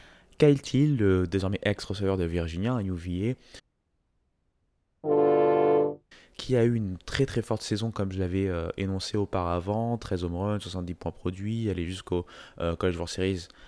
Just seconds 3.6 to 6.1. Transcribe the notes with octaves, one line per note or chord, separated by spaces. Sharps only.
G2 B2 D3 F4 A4